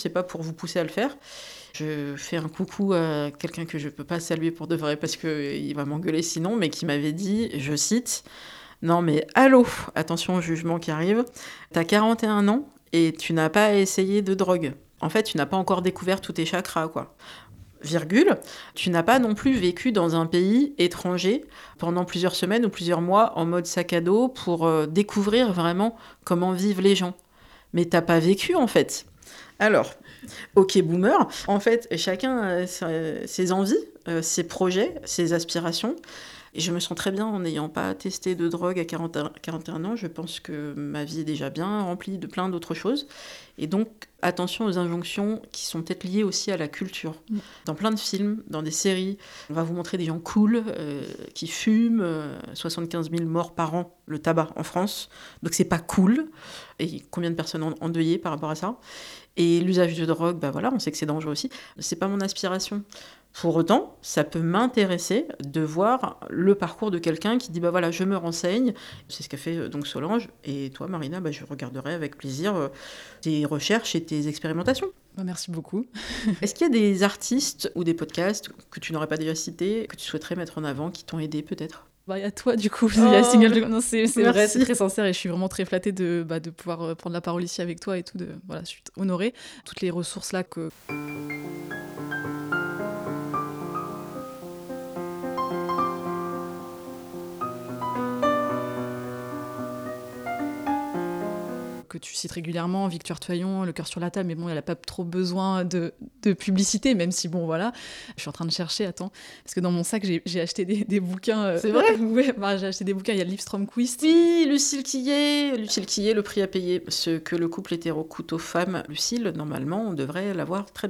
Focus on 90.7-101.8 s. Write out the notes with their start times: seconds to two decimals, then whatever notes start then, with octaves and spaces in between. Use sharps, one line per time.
90.89 D3 D7
91.08 D7
91.16 D3
91.30 C7
91.44 F3
91.70 G#3 G#6
91.98 D3
92.11 G6
92.25 D3
92.52 F3 F6
92.79 G#3
93.07 D3
93.34 D3 D6
93.61 F3
93.75 D#6
93.88 G#3
94.15 C4
94.42 F3
94.69 C4
94.96 F3
95.23 C4
95.37 C6
95.51 F3
95.69 C6
95.77 C4 D6
96.06 F3
96.32 C4
96.60 F3
96.87 C4
97.13 F3
97.41 B2 D#6
97.68 B2
97.81 B5
97.95 B3
98.22 D4 D5
98.49 B2
98.77 B2
99.04 B3
99.31 D4
99.58 B2
99.85 B2 D#5
100.13 B3
100.26 F5
100.39 D4
100.67 D4 G#5
100.94 F3
101.21 G#3
101.48 B3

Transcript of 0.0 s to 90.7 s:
c'est pas pour vous pousser à le faire. Je fais un coucou à quelqu'un que je peux pas saluer pour de vrai parce qu'il va m'engueuler sinon, mais qui m'avait dit, je cite, non mais allô, attention au jugement qui arrive, t'as 41 ans et tu n'as pas essayé de drogue. En fait, tu n'as pas encore découvert tous tes chakras, quoi. Virgule, tu n'as pas non plus vécu dans un pays étranger pendant plusieurs semaines ou plusieurs mois en mode sac à dos pour euh, découvrir vraiment comment vivent les gens. Mais t'as pas vécu en fait. Alors, ok boomer, en fait, chacun a ses envies, euh, ses projets, ses aspirations. Et je me sens très bien en n'ayant pas testé de drogue à 41, ans. Je pense que ma vie est déjà bien remplie de plein d'autres choses. Et donc, attention aux injonctions qui sont peut-être liées aussi à la culture. Mm. Dans plein de films, dans des séries, on va vous montrer des gens cool, euh, qui fument, 75 euh, 000 morts par an, le tabac en France. Donc, c'est pas cool. Et combien de personnes ont endeuillé par rapport à ça? Et l'usage de drogue, bah voilà, on sait que c'est dangereux aussi. C'est pas mon aspiration. Pour autant, ça peut m'intéresser de voir le parcours de quelqu'un qui dit bah voilà, je me renseigne. C'est ce qu'a fait euh, donc Solange. Et toi, Marina, bah, je regarderai avec plaisir euh, tes recherches et tes expérimentations. Bah, merci beaucoup. Est-ce qu'il y a des artistes ou des podcasts que tu n'aurais pas déjà cités, que tu souhaiterais mettre en avant, qui t'ont aidé peut-être? Bah, y a toi, du coup. Y a oh, Single Non, c'est vrai, c'est très sincère et je suis vraiment très flattée de, bah, de pouvoir euh, prendre la parole ici avec toi et tout. De, voilà, je suis honorée. Toutes les ressources là que,